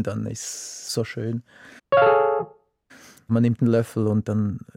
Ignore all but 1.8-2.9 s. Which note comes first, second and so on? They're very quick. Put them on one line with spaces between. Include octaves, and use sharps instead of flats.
C#5 F5 A4 G#4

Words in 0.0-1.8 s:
dann ist es so schön.